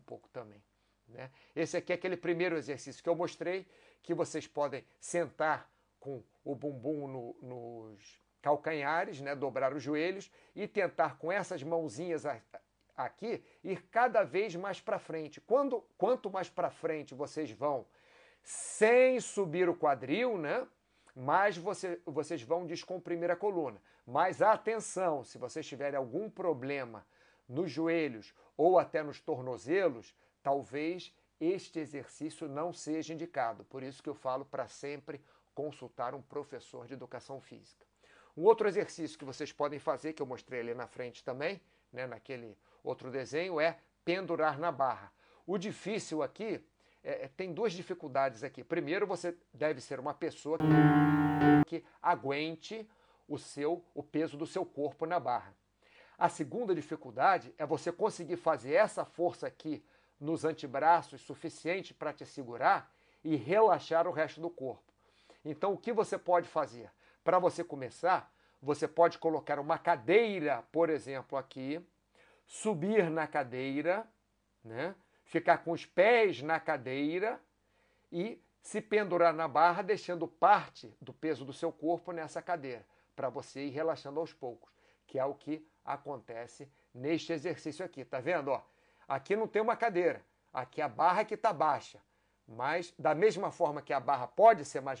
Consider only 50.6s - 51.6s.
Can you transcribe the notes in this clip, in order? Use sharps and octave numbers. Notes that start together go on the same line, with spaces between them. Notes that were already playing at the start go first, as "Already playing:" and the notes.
Already playing: D3 D#3
D3
D3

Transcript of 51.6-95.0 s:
que aguente o seu o peso do seu corpo na barra. A segunda dificuldade é você conseguir fazer essa força aqui nos antebraços suficiente para te segurar e relaxar o resto do corpo. Então, o que você pode fazer? Para você começar, você pode colocar uma cadeira, por exemplo, aqui, subir na cadeira, né? ficar com os pés na cadeira e se pendurar na barra, deixando parte do peso do seu corpo nessa cadeira, para você ir relaxando aos poucos, que é o que acontece neste exercício aqui. Tá vendo? Ó, aqui não tem uma cadeira, aqui a barra que está baixa. Mas, da mesma forma que a barra pode ser mais